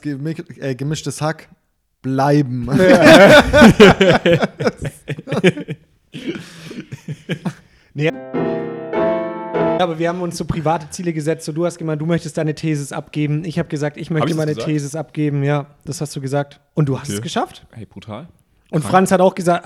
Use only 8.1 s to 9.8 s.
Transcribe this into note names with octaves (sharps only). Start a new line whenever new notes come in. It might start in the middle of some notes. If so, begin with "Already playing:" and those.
Already playing: C3 C4
C3 E3 A#3 F4
F3 A3 E4 A4
E3 A#3 E4 A4